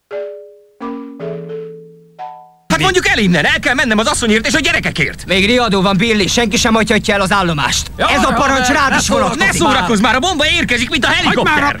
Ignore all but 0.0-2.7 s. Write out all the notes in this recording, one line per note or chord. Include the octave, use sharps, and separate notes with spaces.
G#4 D5
A#3 C#4 A#4 B5 D6
E3 G#4 A4 E5
A4
D#5 F#5 A5 B5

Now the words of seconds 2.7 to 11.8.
Hát mondjuk el innen, el kell mennem az asszonyért és a gyerekekért. Még riadó van, Billy, senki sem hagyhatja el az állomást. Ez a parancs rád is Ne vonatkozik. szórakozz már, a bomba érkezik, mint a helikopter.